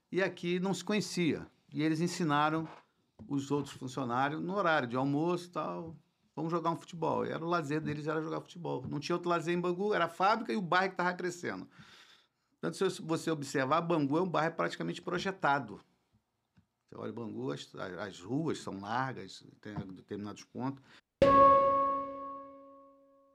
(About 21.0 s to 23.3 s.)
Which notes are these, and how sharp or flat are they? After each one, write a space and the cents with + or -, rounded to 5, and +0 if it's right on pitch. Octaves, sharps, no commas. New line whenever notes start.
C#5 -10